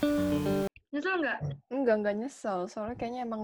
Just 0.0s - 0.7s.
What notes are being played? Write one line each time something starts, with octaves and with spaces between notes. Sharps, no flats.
D4
F#2
D3
G3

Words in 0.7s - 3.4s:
Nyesel nggak? Enggak, enggak nyesel. Soalnya kayaknya emang